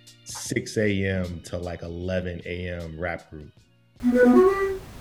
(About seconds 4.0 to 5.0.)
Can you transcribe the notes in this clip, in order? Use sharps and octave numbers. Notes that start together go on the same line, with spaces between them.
B3
B4
B3
F#4
G4